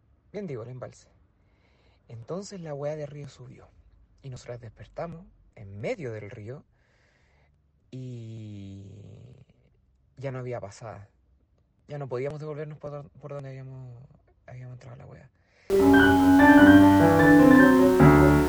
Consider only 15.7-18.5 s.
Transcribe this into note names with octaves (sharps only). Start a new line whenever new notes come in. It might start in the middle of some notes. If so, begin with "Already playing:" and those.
Already playing: G3
F#2
G6
F#2 F#6
F#2
D4 A6
G6
G2 F#6
G6
D4
E3
D3 A6
C4
A6
F#3 G6
F#3
D2
F#3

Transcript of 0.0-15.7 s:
Bien digo, el embalse. Entonces la hueá de río subió y nosotras despertamos en medio del río y ya no había pasada. Ya no podíamos devolvernos por, do- por donde habíamos, habíamos entrado la hueá.